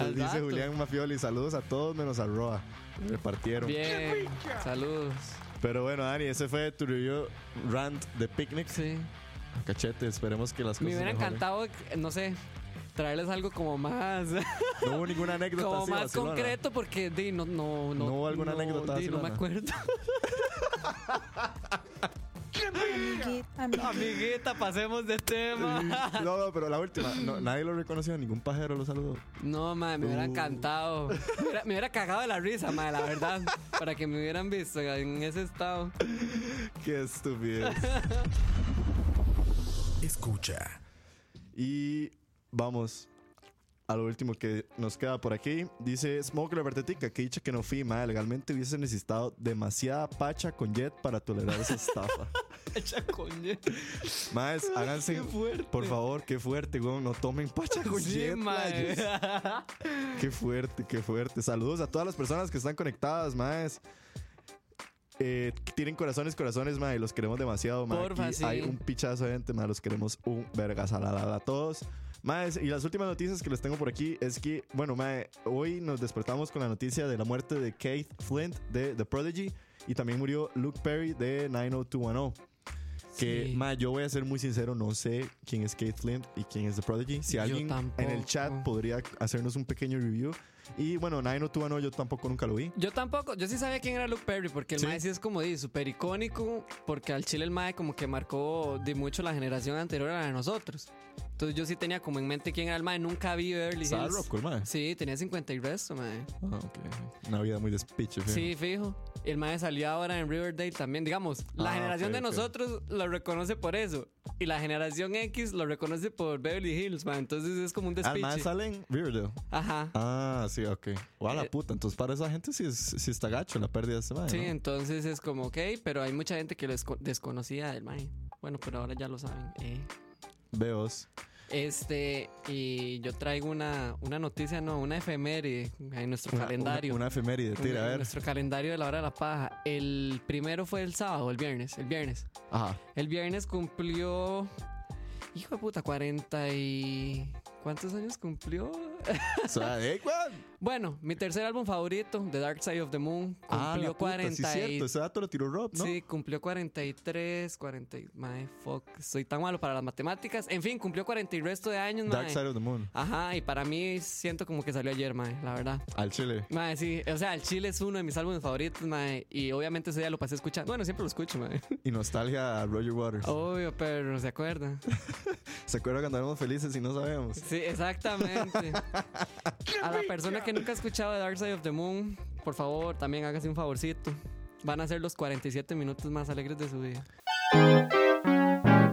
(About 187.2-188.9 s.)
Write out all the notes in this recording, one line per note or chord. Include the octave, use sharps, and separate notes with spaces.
F#5 A5 G6
D#3 B3 G#4 C5 G5 A6
D#4 G4 C5 E5
F#3 C#4
A#2 E3 G#3 C#4 G4